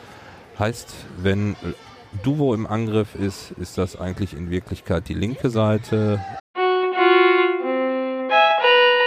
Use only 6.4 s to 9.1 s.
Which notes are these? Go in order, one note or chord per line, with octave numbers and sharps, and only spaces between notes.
F#4
F4 F#4
C4
E5 G#5
B4 A#5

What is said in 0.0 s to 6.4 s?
Heißt, wenn Duvo im Angriff ist, ist das eigentlich in Wirklichkeit die linke Seite